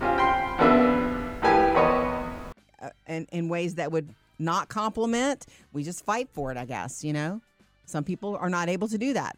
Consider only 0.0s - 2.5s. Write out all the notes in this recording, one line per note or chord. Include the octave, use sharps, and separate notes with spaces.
C3 C#4 F4
G5 B5 C6
A#1 D#2 B3 D4 B4 E5
A#1 A2 G4 B4 G#5
E2 B4 C#5 D#5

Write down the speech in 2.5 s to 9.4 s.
uh, in in ways that would not compliment. We just fight for it, I guess. You know, some people are not able to do that.